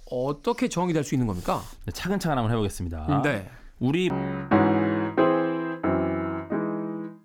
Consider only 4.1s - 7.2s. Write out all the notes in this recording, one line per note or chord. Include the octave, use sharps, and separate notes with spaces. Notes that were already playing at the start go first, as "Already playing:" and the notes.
Already playing: C#2 C#3 F#3
G#2 E3 G#3 C#4 F#4
E3 C4 E4 G#4 C5
F#2 E3 C4
E3 G#3 D#4